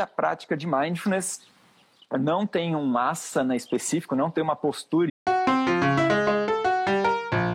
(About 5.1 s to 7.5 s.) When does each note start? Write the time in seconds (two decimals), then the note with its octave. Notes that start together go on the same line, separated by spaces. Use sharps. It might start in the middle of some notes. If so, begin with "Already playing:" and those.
5.27 F#4
5.47 C4
5.67 F3
5.82 C#3
5.97 E4
6.10 G#3
6.27 G#3
6.48 A4
6.64 F#4
6.87 G3
7.04 A#4
7.32 A#1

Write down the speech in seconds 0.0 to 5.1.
a prática de mindfulness, não tem um asana específico, não tem uma postura